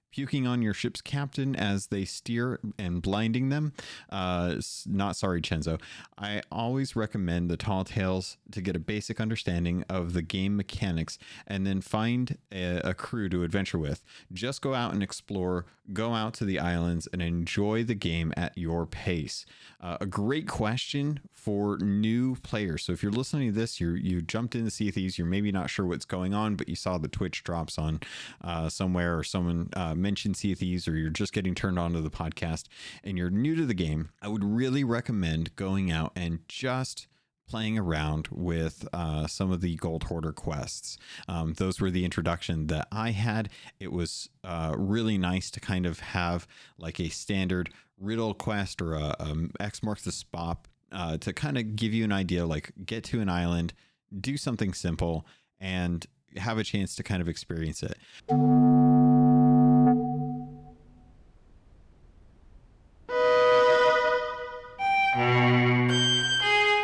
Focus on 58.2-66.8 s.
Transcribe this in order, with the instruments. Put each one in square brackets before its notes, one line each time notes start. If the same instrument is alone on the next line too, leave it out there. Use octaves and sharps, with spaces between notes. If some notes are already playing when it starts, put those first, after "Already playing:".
[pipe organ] D3 B3
[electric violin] B4 D#5
[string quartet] G5
B2
G6
G#4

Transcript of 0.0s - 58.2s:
puking on your ship's captain as they steer and blinding them. Uh, not sorry, Chenzo. I always recommend the Tall Tales to get a basic understanding of the game mechanics and then find a, a crew to adventure with. Just go out and explore, go out to the islands, and enjoy the game at your pace. Uh, a great question for new players. So if you're listening to this, you you jumped into Sea Thieves, you're maybe not sure what's going on, but you saw the Twitch drops on uh, somewhere or someone uh, mentioned Sea of Thieves or you're just getting turned on to the podcast and you're new to the game, I would really recommend going out and just playing around with uh, some of the Gold Hoarder quests. Um, those were the introduction that I had. It was uh, really nice to kind of have like a standard riddle quest or a, a X marks the spot uh, to kind of give you an idea like get to an island, do something simple, and have a chance to kind of experience it.